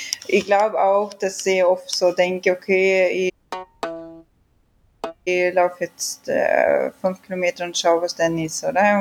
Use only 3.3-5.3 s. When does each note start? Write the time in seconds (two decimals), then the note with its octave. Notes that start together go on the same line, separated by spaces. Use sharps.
3.52 F#3
3.83 E3
5.04 E3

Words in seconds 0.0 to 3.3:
ich glaube auch, dass ich oft so denke, okay,